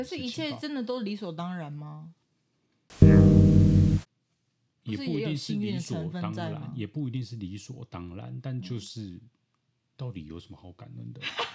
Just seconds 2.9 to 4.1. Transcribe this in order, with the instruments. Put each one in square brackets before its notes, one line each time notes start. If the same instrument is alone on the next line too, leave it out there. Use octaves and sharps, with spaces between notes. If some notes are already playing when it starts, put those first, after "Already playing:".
[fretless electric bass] F#1 G2 D#3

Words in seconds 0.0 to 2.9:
可是，一切真的都理所当然吗？